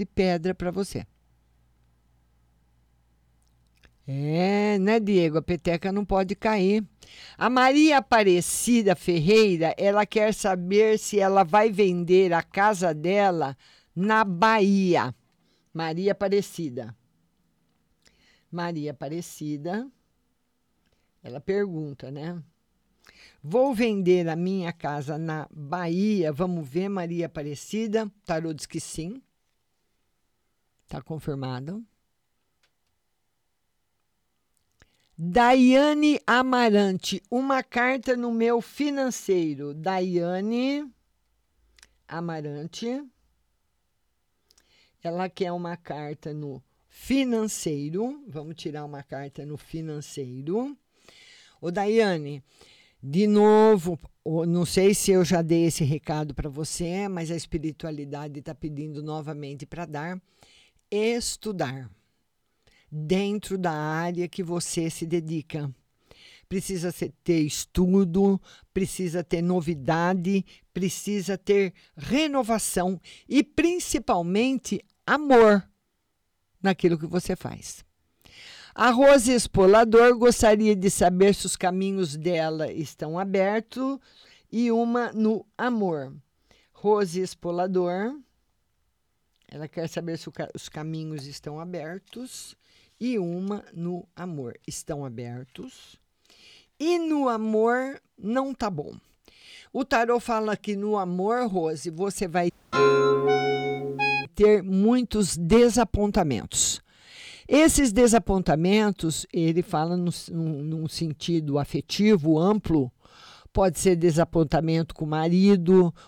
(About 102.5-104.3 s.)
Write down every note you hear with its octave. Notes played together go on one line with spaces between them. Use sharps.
C#3 C4 F4 E6
F#5
G#5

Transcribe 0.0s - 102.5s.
de pedra para você. É, né, Diego? A peteca não pode cair. A Maria Aparecida Ferreira, ela quer saber se ela vai vender a casa dela na Bahia. Maria Aparecida. Maria Aparecida, ela pergunta, né? Vou vender a minha casa na Bahia. Vamos ver, Maria Aparecida. Tarô diz que sim. Tá confirmado. Daiane Amarante, uma carta no meu financeiro. Daiane Amarante. Ela quer uma carta no financeiro. Vamos tirar uma carta no financeiro. Ô, Daiane, de novo, não sei se eu já dei esse recado para você, mas a espiritualidade está pedindo novamente para dar. Estudar dentro da área que você se dedica. Precisa ter estudo, precisa ter novidade, precisa ter renovação e principalmente amor naquilo que você faz. A Rose Espolador gostaria de saber se os caminhos dela estão abertos e uma no amor. Rose Espolador, ela quer saber se os caminhos estão abertos e uma no amor. Estão abertos. E no amor não tá bom. O tarot fala que no amor, Rose, você vai